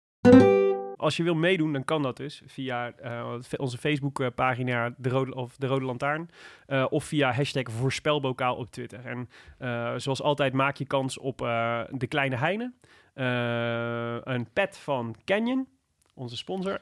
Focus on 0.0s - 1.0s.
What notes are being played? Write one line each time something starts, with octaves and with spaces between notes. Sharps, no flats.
B3
C4
G4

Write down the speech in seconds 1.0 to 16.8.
Als je wil meedoen, dan kan dat dus via eh, fe- onze Facebookpagina de Rode, of de Rode Lantaarn. eh, of via hashtag voorspelbokaal op Twitter. En eh, zoals altijd maak je kans op eh, de Kleine Heine. eh, een pet van Canyon, onze sponsor.